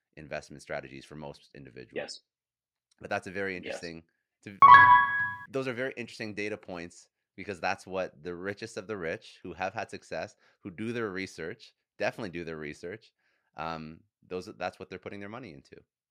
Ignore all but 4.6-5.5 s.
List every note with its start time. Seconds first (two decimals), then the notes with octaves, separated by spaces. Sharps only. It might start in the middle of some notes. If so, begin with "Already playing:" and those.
4.62 C#6
4.68 B5
4.74 G#6